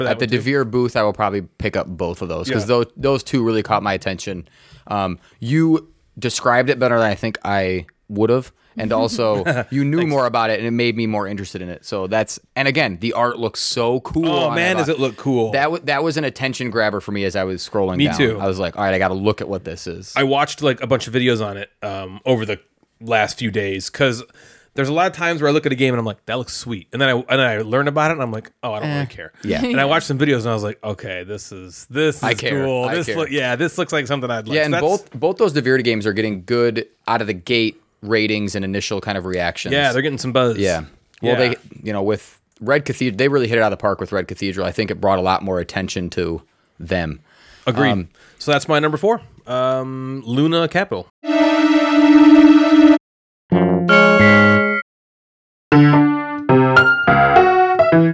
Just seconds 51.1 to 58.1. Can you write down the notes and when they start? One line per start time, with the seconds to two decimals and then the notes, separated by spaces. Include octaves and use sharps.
51.22 D4 D#4 E5
53.52 F#2 F3
53.89 G#3 C#5 F6 C#7
54.19 G#2 G#3 B6 C7
55.72 D3
55.93 D4
56.49 C3
56.76 F6
57.08 C#2
57.36 F#4
57.79 E5
57.92 E3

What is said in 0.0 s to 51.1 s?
that At the too. Devir booth, I will probably pick up both of those because Yeah. those those two really caught my attention. Um, you described it better than I think I would have, and also you knew more about it, and it made me more interested in it. So that's and again, the art looks so cool. Oh man, does it look cool? That w- that was an attention grabber for me as I was scrolling. Me down. too. I was like, all right, I got to look at what this is. I watched like a bunch of videos on it um, over the last few days because there's a lot of times where I look at a game and I'm like, that looks sweet, and then I and then I learn about it and I'm like, oh, I don't really care. Yeah. And I watched some videos and I was like, okay, this is this is I care. cool. I this care. look yeah, this looks like something I'd like. Yeah, So and that's- both both those Divirta games are getting good out of the gate ratings and initial kind of reactions. Yeah, they're getting some buzz. Yeah. Well, Yeah. they you know with Red Cathedral, they really hit it out of the park with Red Cathedral. I think it brought a lot more attention to them. Agreed. Um, so that's my number four. Um, Luna Capital.